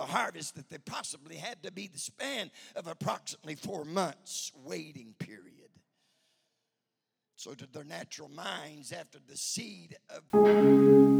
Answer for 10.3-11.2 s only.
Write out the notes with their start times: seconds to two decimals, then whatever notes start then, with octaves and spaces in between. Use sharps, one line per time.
10.33 G#3 G#4
10.60 C#3
10.86 C#3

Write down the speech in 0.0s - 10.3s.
harvest, that there possibly had to be the span of approximately four months waiting period. So, to their natural minds, after the seed of